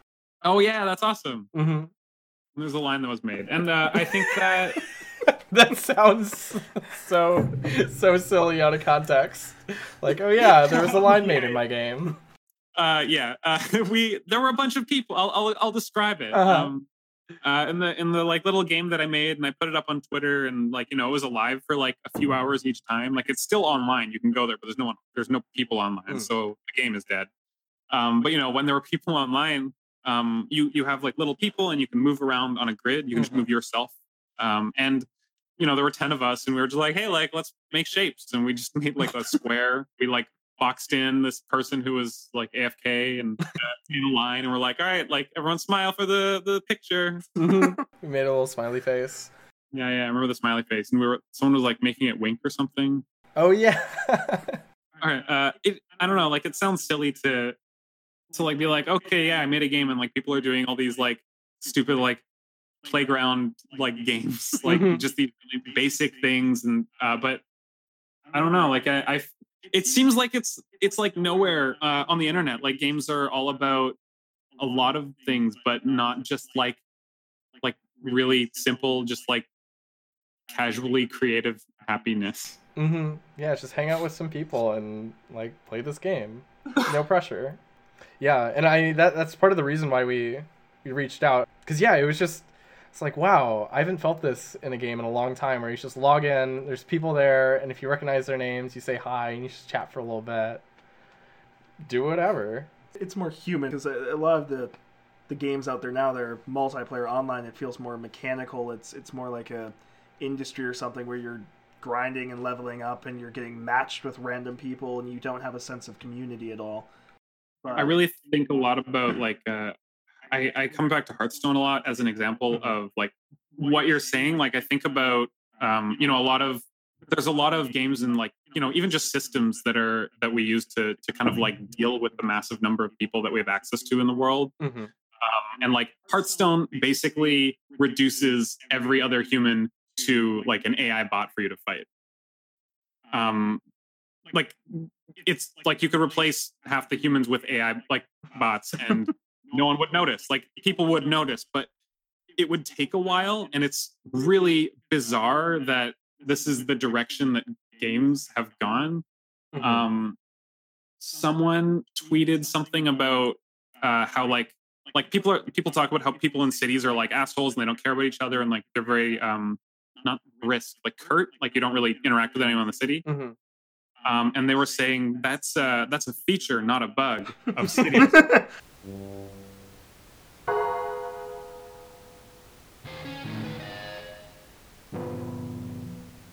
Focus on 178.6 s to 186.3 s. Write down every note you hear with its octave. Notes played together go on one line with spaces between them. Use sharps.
G2
G#4 B4 F5 A#5 C#6 F#6
D#2 C5
C#4
A2 D#3
D2 B4
C5 D#5
G2 A#2 D3 F3 B3 B4